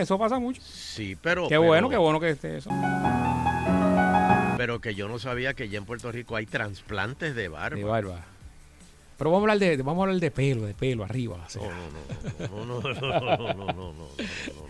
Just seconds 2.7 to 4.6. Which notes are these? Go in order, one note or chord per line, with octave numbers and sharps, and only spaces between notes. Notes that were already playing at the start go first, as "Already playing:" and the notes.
Already playing: C#2 C#3 F#3 G#5
F#5
E1 E2 B2 G#5
A5
G#5
F#1 F#2 C#3 F#3 E5
D#5
F#5
G#5
B1 B2 G#3 G#5